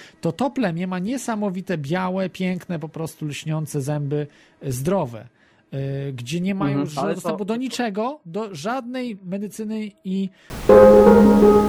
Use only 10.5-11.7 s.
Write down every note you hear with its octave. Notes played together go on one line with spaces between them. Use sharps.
G#3 G#4 C5
G#3
G#4
G#3 A#4
C#4
G#3 G#4